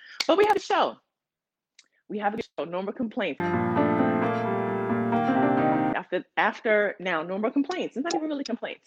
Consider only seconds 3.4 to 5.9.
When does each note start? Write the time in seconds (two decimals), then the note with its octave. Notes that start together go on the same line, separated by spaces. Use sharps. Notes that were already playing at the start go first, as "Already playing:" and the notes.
Already playing: G2 F3
3.53 A#2
3.76 A3 D4
3.99 A3 C4
4.21 A#2 A#3
4.45 G3
4.67 G3
4.89 A#2
5.12 D#3 A#3
5.28 C4
5.35 C3
5.42 D4
5.57 D#3 D#4
5.72 D#4